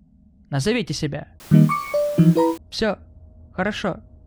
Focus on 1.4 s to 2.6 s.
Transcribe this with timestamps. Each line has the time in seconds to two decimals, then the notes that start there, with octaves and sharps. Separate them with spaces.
1.51 D#3 G3 A#3 D#4
1.69 C#6 D6 C#7
1.94 D5
2.18 E3 F3 D#4
2.35 E4 B4 A#5 B5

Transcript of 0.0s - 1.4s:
«Назовите себя.